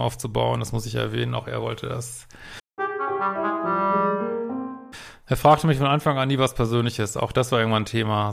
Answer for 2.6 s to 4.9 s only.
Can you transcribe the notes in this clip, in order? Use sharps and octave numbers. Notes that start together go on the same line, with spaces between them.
G4 G#4
C#4
G4
G3
E4
G#3
F3 G3
G#3
A#3
C4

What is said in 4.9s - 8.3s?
Er fragte mich von Anfang an nie was Persönliches. Auch das war irgendwann Thema.